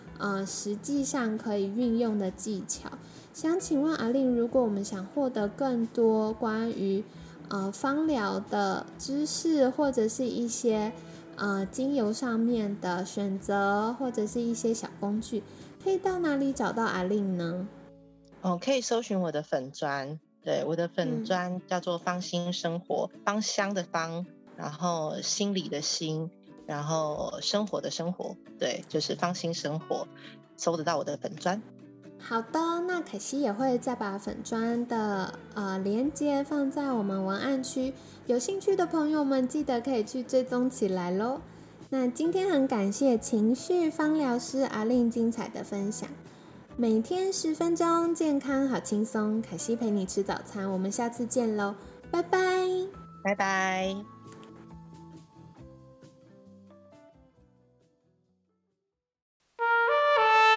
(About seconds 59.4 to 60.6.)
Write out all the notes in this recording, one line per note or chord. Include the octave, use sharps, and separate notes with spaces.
A#4
D5
A4